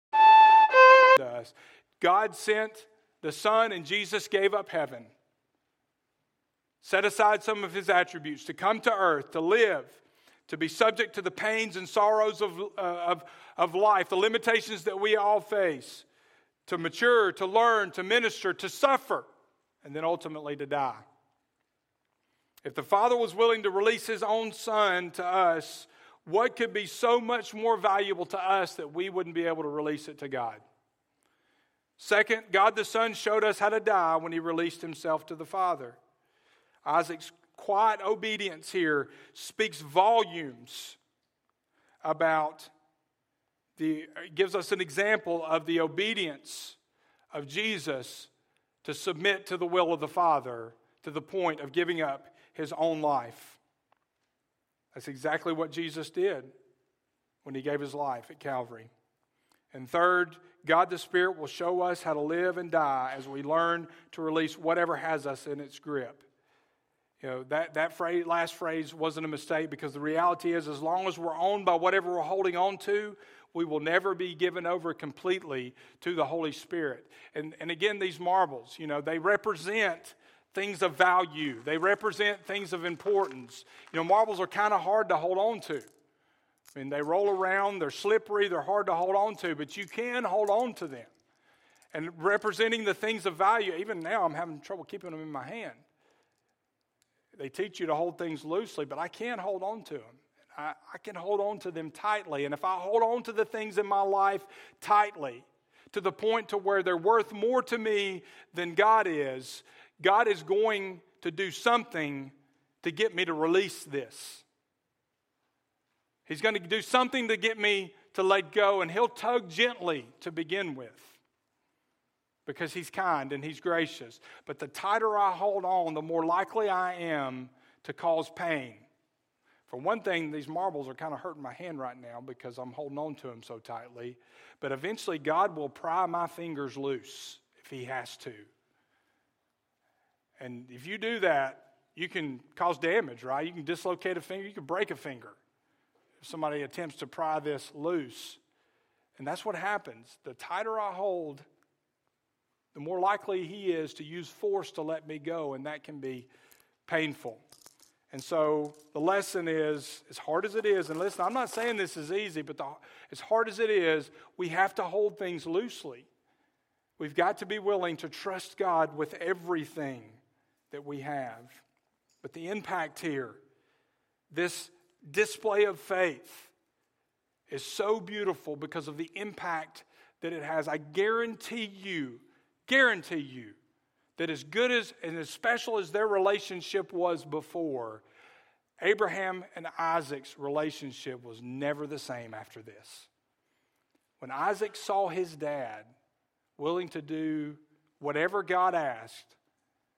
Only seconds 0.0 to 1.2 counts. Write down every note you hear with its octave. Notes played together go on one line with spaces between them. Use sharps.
A5
C5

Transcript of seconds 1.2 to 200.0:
to us. God sent the Son, and Jesus gave up heaven, set aside some of His attributes to come to earth, to live, to be subject to the pains and sorrows of, uh, of, of life, the limitations that we all face, to mature, to learn, to minister, to suffer, and then ultimately to die. If the Father was willing to release His own Son to us, what could be so much more valuable to us that we wouldn't be able to release it to God? Second, God the Son showed us how to die when he released himself to the Father. Isaac's quiet obedience here speaks volumes about the gives us an example of the obedience of Jesus to submit to the will of the Father to the point of giving up his own life. That's exactly what Jesus did when he gave his life at Calvary. And third, God the Spirit will show us how to live and die as we learn to release whatever has us in its grip. You know, that, that phrase, last phrase wasn't a mistake because the reality is, as long as we're owned by whatever we're holding on to, we will never be given over completely to the Holy Spirit. And, and again, these marbles, you know, they represent things of value, they represent things of importance. You know, marbles are kind of hard to hold on to. I mean, they roll around, they're slippery, they're hard to hold on to, but you can hold on to them. And representing the things of value, even now I'm having trouble keeping them in my hand. They teach you to hold things loosely, but I can't hold on to them. I, I can hold on to them tightly. And if I hold on to the things in my life tightly, to the point to where they're worth more to me than God is, God is going to do something to get me to release this. He's going to do something to get me to let go, and He'll tug gently to begin with because He's kind and He's gracious. But the tighter I hold on, the more likely I am to cause pain. For one thing, these marbles are kind of hurting my hand right now because I'm holding on to them so tightly. But eventually, God will pry my fingers loose if He has to. And if you do that, you can cause damage, right? You can dislocate a finger, you can break a finger if somebody attempts to pry this loose. And that's what happens. The tighter I hold, the more likely he is to use force to let me go, and that can be painful. And so the lesson is as hard as it is, and listen, I'm not saying this is easy, but the, as hard as it is, we have to hold things loosely. We've got to be willing to trust God with everything that we have. But the impact here, this display of faith, is so beautiful because of the impact that it has. I guarantee you, guarantee you, that as good as and as special as their relationship was before, Abraham and Isaac's relationship was never the same after this. When Isaac saw his dad willing to do whatever God asked